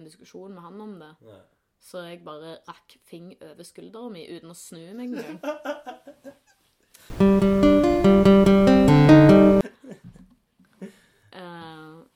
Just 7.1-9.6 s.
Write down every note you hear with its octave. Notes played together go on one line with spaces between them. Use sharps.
G3
G3
D4
F4
G3
G3
G3
C4
D3
D#4
G3